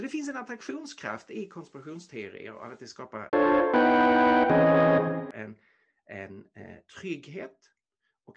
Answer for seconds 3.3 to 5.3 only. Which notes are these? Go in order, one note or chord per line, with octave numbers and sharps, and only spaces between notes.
D4 F4 A4 C5 C#5
B3 D#4 E4 B4 F#5 G5
E3 C4 C#4 G#4 D#5